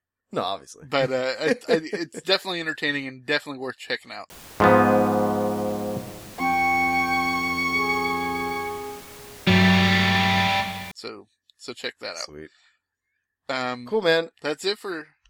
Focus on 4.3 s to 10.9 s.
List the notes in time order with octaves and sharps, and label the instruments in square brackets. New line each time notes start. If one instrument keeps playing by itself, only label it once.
[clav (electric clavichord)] G#2 F3 B3
[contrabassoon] F2 [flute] G5 [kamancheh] C#6
[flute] G#4
[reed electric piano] G2 F#3 [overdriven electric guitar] G3 A3